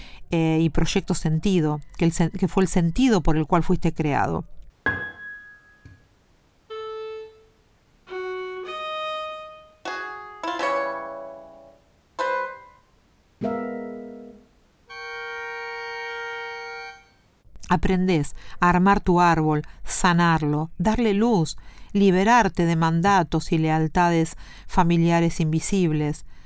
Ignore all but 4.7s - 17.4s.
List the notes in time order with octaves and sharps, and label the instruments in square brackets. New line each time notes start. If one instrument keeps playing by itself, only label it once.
[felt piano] G#6
[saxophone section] A4
[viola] F#4
D#5
[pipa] F#4 G#4
E4 F4
C#3 E3 G3 C#5
G3 B4 C5
[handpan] G#3 B3 G#4 A#4 E5 F5
[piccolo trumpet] A#4 [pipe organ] G5 C#6 G6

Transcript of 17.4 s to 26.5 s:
Aprendes a armar tu árbol, sanarlo, darle luz, liberarte de mandatos y lealtades familiares invisibles,